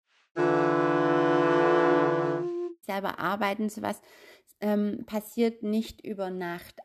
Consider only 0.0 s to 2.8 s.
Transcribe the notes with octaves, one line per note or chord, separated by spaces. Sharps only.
D3 E3 F4